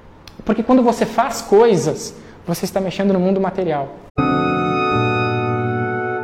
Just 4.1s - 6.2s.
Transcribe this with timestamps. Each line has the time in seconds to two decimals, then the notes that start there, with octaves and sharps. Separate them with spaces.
4.18 F1 B2 D3 C4 A4 F#5 D#6
4.92 G2 A#2